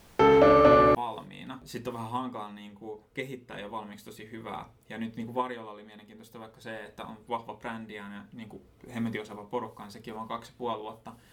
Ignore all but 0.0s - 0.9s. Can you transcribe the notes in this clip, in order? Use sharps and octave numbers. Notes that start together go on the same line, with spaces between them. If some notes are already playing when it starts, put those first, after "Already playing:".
C#2 A4
D4
B2 D4